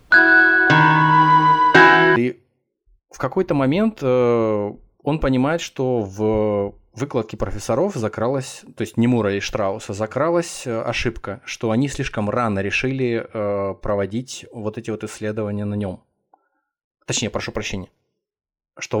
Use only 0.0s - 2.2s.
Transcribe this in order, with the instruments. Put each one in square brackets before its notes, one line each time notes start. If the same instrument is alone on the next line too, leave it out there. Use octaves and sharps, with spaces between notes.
[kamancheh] E4 F#4 [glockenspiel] F#6 G#6
[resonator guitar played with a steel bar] D#3 [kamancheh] B5
[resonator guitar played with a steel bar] E3 F#4 [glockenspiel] G6 G#6